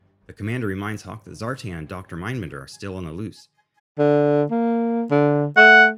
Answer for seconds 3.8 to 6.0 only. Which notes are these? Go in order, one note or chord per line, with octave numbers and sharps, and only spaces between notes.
D3
A#3
D3
A3 F#5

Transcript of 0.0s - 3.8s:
The commander reminds Hawk that Zartan and Dr. Mindbender are still on the loose.